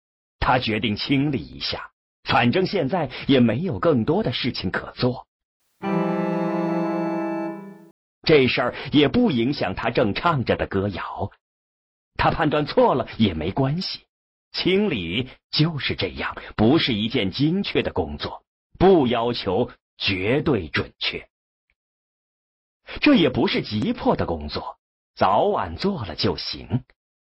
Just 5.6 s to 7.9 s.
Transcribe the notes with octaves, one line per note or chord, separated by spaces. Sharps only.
E3 F3 G3 G#3 E4 G5 A5 B5